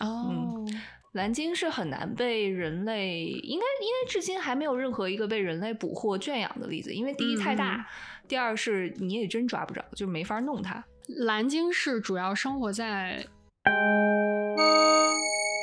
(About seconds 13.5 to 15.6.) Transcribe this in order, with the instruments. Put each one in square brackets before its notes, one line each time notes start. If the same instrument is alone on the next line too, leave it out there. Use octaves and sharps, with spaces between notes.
[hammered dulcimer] G#3 [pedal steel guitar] G5
[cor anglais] D#4 [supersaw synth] C#7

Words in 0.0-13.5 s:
哦，嗯蓝鲸是很难被人类，应该应该至今还没有任何一个被人类捕获圈养的例子，因为第一太大，嗯第二是你也真抓不着，就没法弄它。蓝鲸是主要生活在